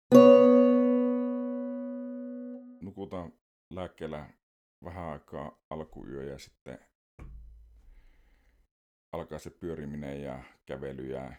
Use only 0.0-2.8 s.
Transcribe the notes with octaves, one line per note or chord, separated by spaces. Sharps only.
B3 C#5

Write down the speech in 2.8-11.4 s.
nukutaan lääkkeellä vähän aikaa alkuyö ja sitten alkaa se pyöriminen ja kävely ja